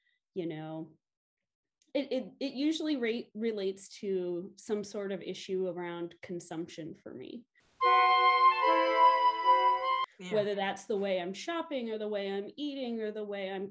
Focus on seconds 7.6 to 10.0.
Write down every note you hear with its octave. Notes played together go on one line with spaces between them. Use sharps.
F#4 B4 C6
A5
E4 A4 C5 B5
F#4 C5 B5
C6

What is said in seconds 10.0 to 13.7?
yeah. whether that's the way i'm shopping or the way i'm eating or the way i'm